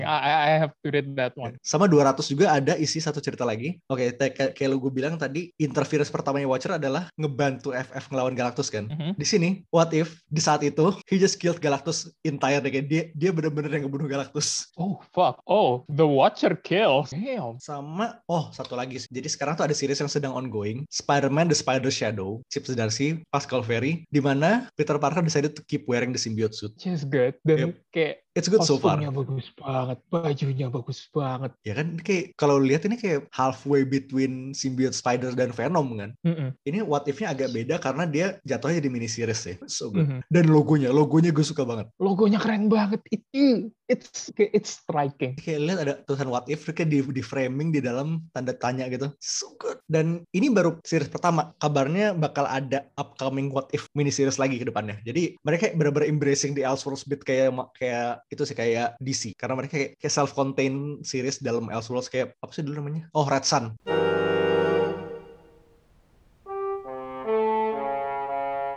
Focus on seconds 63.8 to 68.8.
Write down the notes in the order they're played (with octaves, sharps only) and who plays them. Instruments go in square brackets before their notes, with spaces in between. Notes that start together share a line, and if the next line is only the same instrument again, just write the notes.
[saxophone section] F#2 E3 G3 A#4
[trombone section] G4
C3
A3
C#3
C#3